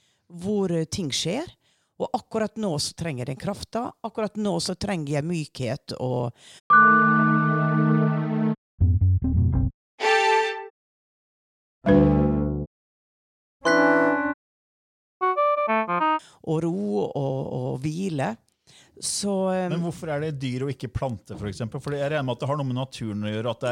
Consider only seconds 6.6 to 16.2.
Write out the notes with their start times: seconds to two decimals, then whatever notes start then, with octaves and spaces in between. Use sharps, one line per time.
6.70 D#3 A3 D6 F#6
8.80 F2 G#2 B3
9.01 F#2
9.22 D#1 C4
9.33 F2 G#2 B2
9.52 F#1 B1 B2 C4
9.99 G4 A4 A5
11.86 D2 G3 D4 B4
13.65 E3 C#4 D4 C6 F#6 B6
15.22 F#4
15.37 D5
15.57 D5
15.68 A3
15.88 F3
16.00 D#4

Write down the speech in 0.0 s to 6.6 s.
hvor ting skjer. Og akkurat nå så trenger jeg den krafta. Akkurat nå så trenger jeg mykhet og,